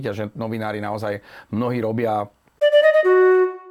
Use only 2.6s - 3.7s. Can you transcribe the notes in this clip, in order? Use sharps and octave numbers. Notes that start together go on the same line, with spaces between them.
D5
D5
D#5
D#5
F#4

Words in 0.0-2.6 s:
a že novinári naozaj mnohí robia